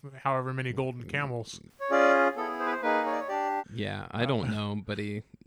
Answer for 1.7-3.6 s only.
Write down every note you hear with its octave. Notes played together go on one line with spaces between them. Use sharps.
C#5
C#4 F4 G#4 D5
B3 E4 G#4 A4
C5
B4
C5
A#3 D#4 G#4 B4
C#5
D5
C#5
D4 G4 D5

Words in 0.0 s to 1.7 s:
however many golden mm, camels.